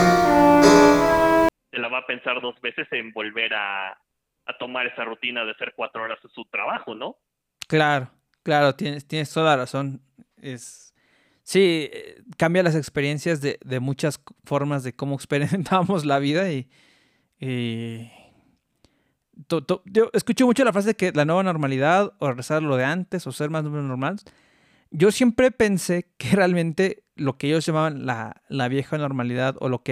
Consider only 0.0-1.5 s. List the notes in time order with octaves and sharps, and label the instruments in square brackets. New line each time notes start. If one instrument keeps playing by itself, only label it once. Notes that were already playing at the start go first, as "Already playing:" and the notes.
Already playing: [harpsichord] F3 A#3 D#4 F#4 A#4
[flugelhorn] D4
[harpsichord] E3 G#3 C#4
[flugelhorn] E4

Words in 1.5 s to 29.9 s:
se la va a pensar dos veces en volver a, a tomar esa rutina de hacer cuatro horas de su trabajo, ¿no? Claro, claro, tienes, tienes toda la razón. Es, sí, eh, cambia las experiencias de, muchas formas de cómo experimentamos la vida y... yo escucho mucho la frase de que la nueva normalidad o regresar lo de antes o ser más normal. Yo siempre pensé que realmente lo que ellos llamaban la, vieja normalidad o lo que